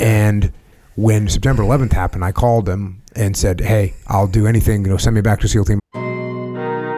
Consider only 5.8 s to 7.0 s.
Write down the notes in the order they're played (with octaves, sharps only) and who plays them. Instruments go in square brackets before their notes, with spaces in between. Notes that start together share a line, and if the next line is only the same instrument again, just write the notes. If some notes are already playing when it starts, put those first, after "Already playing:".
[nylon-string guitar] B2 F#3 G#3 [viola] C6
[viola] D#3 D#4